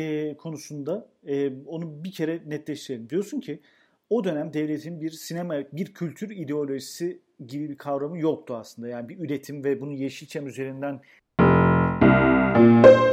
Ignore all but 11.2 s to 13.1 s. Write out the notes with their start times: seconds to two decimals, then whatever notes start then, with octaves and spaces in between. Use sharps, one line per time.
11.39 F1
12.01 C2
12.55 A#2
12.84 C5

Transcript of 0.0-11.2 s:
e, konusunda e, onu bir kere netleştirelim. Diyorsun ki o dönem devletin bir sinema, bir kültür ideolojisi gibi bir kavramı yoktu aslında. Yani bir üretim ve bunu Yeşilçam üzerinden